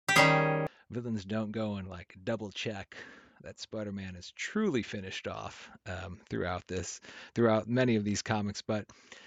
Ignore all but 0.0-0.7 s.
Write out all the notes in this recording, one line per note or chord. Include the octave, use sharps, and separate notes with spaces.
G4
D#3 G3 C#4 G#4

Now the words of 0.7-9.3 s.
villains don't go and like double check that Spider-Man is truly finished off um, throughout this, throughout many of these comics, but